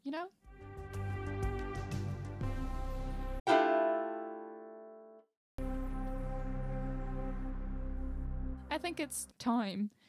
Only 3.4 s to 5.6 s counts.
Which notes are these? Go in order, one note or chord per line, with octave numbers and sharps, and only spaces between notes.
A3 D4 E4 F4 G4 G5